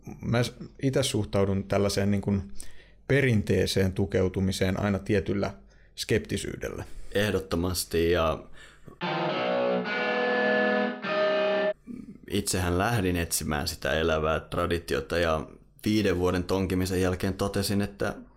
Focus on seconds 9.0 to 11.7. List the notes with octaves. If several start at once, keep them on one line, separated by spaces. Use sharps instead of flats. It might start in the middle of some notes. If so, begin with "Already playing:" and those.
D#3 F3
B2 F#3
G#3 B3
G3 D#5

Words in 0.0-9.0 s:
mä itse suhtaudun tällaiseen niin kuin perinteeseen tukeutumiseen aina tietyllä skeptisyydellä. Ehdottomasti ja